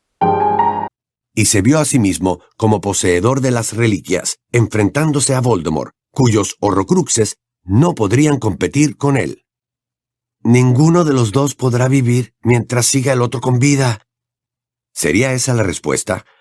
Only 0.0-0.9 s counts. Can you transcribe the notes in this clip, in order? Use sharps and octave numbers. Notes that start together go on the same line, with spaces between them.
G2 F3 G#3 G5
G#5
A#5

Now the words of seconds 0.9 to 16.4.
Y se vio a sí mismo como poseedor de las reliquias, enfrentándose a Voldemort, cuyos horrocruxes no podrían competir con él. Ninguno de los dos podrá vivir mientras siga el otro con vida. ¿Sería esa la respuesta?